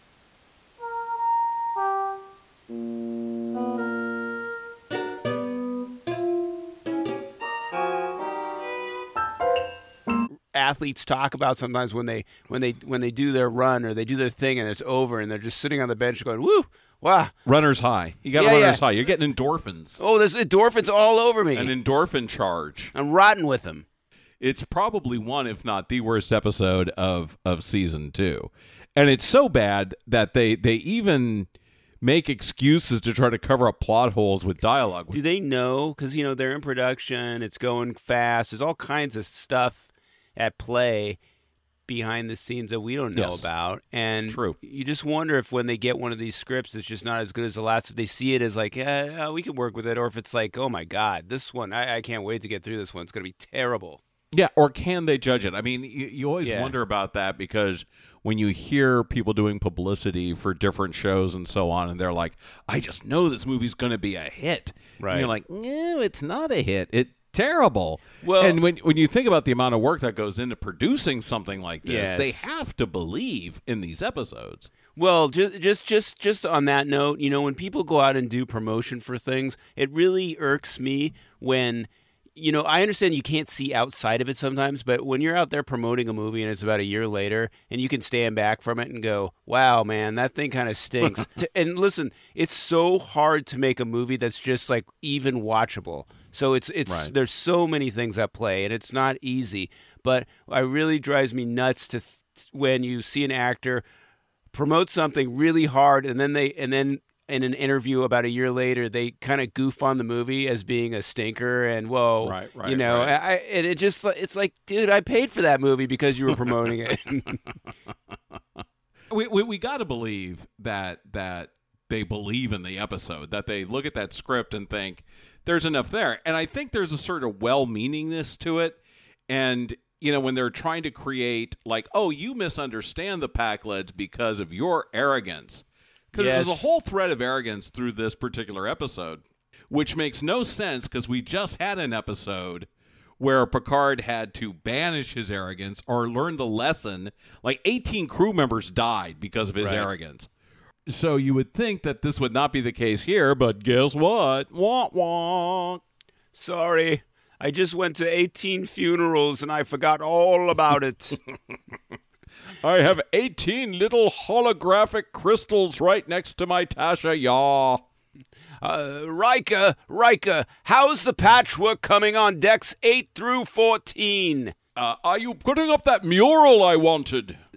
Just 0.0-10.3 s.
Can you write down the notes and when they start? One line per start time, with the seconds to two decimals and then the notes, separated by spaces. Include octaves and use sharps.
0.80 A#4
1.17 A#5
1.76 G4
2.70 A#2
3.55 B3
3.78 A#4
4.91 D4 F#4 A#4
5.25 G3 B3 D5
6.07 E4 F4
6.86 C#4 E4
7.05 C#4 G4
7.41 A#4 D5 D#5 A#5
7.72 F3 F#4 G#5 D#6
8.19 G3 D#4 G4
8.60 B4
9.16 A5 E6 G6
9.40 B4 C5 F5 C6
9.56 E7 F7
10.07 G#3 A#3 C6 E6 E7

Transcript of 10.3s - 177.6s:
athletes talk about sometimes when they when they when they do their run or they do their thing and it's over and they're just sitting on the bench going, "Woo, wow, Runner's high. You got Yeah, a runner's yeah. high. You're getting endorphins. oh, there's endorphins all over me. An endorphin charge. I'm rotten with them." It's probably one, if not the worst episode of of season two, and it's so bad that they they even make excuses to try to cover up plot holes with dialogue. Do they know? Because you know they're in production. It's going fast. There's all kinds of stuff at play behind the scenes that we don't know Yes. about. And True. you just wonder if when they get one of these scripts, it's just not as good as the last. If they see it as like, yeah, yeah, we can work with it, or if it's like, oh my god, this one, I, I can't wait to get through this one. It's going to be terrible. Yeah, or can they judge it? I mean, you, you always Yeah. wonder about that because when you hear people doing publicity for different shows and so on, and they're like, "I just know this movie's going to be a hit," and Right. you're like, "No, it's not a hit. It terrible. Well- and when when you think about the amount of work that goes into producing something like this, Yes. they have to believe in these episodes. Well, just just just just on that note, you know, when people go out and do promotion for things, it really irks me when you know, I understand you can't see outside of it sometimes, but when you're out there promoting a movie and it's about a year later and you can stand back from it and go, "Wow, man, that thing kind of stinks." And listen, it's so hard to make a movie that's just like even watchable. So it's it's Right. there's so many things at play and it's not easy, but it really drives me nuts to th- when you see an actor promote something really hard and then they and then in an interview about a year later they kind of goof on the movie as being a stinker and whoa Right, right, you know right. I, and it just it's like dude i paid for that movie because you were promoting it we we, we got to believe that that they believe in the episode that they look at that script and think there's enough there and i think there's a sort of well-meaningness to it and you know when they're trying to create like oh you misunderstand the Pakleds because of your arrogance because there's a whole thread of arrogance through this particular episode which makes no sense because we just had an episode where Picard had to banish his arrogance or learn the lesson. Like 18 crew members died because of his Right. arrogance. So you would think that this would not be the case here, but guess what? Wah wah. sorry i just went to 18 funerals and i forgot all about it I have 18 little holographic crystals right next to my Tasha Yar. uh, Riker, Riker, how's the patchwork coming on decks 8 through 14? Uh, are you putting up that mural I wanted?